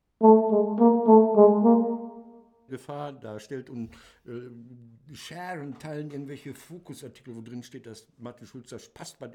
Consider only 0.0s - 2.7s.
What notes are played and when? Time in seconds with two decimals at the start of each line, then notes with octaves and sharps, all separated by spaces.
0.22 A3
0.51 G#3
0.79 A#3
1.07 A3
1.36 G#3
1.64 A#3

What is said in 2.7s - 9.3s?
Gefahr darstellt und äh, sharen, teilen irgendwelche Fokusartikel, wo drin steht, dass Martin Schulz das Passbad